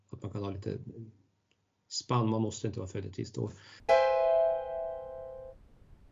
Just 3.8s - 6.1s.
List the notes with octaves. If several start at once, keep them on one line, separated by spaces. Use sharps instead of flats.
B4 C5 E5 G5 G#5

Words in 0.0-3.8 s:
Att man kan ha lite spann, man måste inte vara född ett visst år.